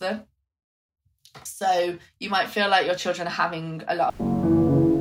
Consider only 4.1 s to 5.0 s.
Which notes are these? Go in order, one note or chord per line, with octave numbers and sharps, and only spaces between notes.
F#1
E3
C#3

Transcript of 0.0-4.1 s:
them. So you might feel like your children are having a lot